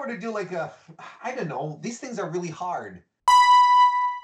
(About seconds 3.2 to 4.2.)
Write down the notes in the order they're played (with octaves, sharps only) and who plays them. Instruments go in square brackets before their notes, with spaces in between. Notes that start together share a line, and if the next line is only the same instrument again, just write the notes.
[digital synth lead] B5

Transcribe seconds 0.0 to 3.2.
were to do like a, I don't know. These things are really hard.